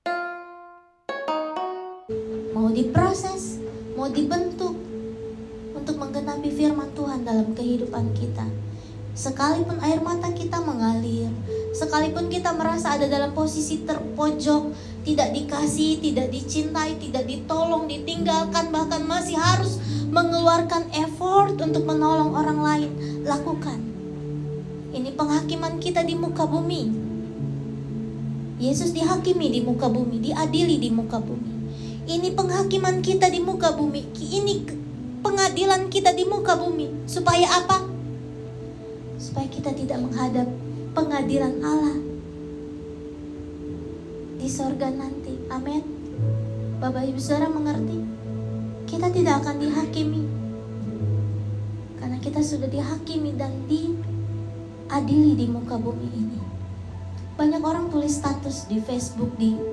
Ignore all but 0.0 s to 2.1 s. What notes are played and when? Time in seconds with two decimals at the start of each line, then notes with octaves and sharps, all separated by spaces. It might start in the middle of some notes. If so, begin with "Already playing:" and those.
0.06 F4
1.09 C#5
1.28 D#4
1.56 F#4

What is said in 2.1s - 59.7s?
mau diproses, mau dibentuk untuk menggenapi firman Tuhan dalam kehidupan kita. Sekalipun air mata kita mengalir, sekalipun kita merasa ada dalam posisi terpojok, tidak dikasih, tidak dicintai, tidak ditolong, ditinggalkan, bahkan masih harus mengeluarkan effort untuk menolong orang lain, lakukan. Ini penghakiman kita di muka bumi. Yesus dihakimi di muka bumi, diadili di muka bumi. Ini penghakiman kita di muka bumi. Ini pengadilan kita di muka bumi. Supaya apa? Supaya kita tidak menghadap pengadilan Allah di sorga nanti. Amin. Bapak Ibu Saudara mengerti? Kita tidak akan dihakimi. Karena kita sudah dihakimi dan diadili di muka bumi ini. Banyak orang tulis status di Facebook, di